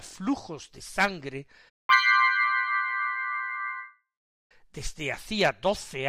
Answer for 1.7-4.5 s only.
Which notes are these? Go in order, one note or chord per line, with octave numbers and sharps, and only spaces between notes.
C6 D6 F#6 G6 B6 C7